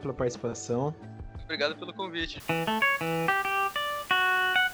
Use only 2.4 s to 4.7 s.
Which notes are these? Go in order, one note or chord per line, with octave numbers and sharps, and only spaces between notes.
E3
A3
C#5
E3
G4
G4
D5
F#4
F#5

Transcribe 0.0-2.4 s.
pela participação. Obrigado pelo convite